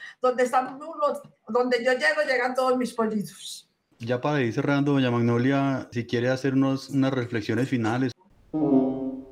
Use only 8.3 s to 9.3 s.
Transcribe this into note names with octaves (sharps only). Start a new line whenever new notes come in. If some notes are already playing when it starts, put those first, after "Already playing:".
D#3
C#3
C3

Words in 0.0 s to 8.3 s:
Donde, estamos, donde yo llego, llegan todos mis pollitos. Ya para ir cerrando, doña Magnolia, si quiere hacer unas reflexiones finales.